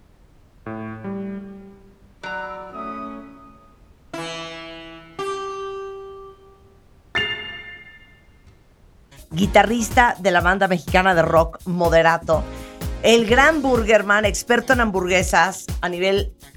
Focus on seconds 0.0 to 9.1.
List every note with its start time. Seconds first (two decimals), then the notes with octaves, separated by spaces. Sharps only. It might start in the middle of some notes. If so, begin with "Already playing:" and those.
0.66 A2
1.04 G3
2.23 F#3 D5 A#5 B5 E6
2.74 A3 C#4 E4 E5 D#6
4.13 E3 E4
5.19 G4
7.15 A6 C7 F7